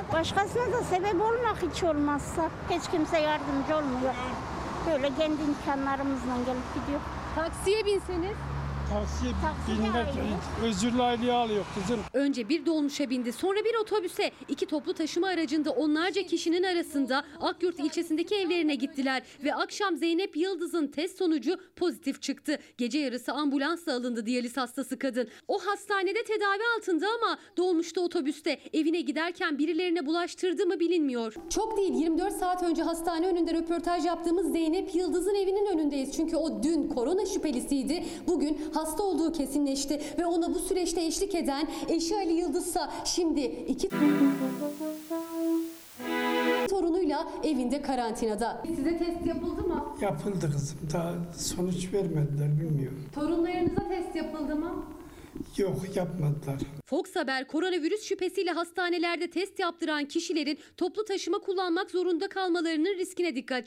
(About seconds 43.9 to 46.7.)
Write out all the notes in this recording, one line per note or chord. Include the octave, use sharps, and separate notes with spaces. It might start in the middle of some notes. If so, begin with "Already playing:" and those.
Already playing: E3 G3 B3 E4
D4
C#4
C4
D4
D#4
E4
B3 E4 G#4 B4